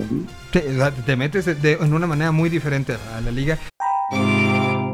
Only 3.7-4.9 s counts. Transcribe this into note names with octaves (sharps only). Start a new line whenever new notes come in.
G5 A#5 B5
G#2 C3 F4 D6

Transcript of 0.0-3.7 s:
¿no? te, metes de- de- en una manera muy diferente a la liga.